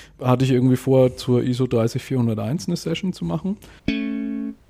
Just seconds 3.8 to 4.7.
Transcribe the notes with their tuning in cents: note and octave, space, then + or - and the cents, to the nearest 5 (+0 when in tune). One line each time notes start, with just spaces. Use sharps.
A3 +0 C#4 -10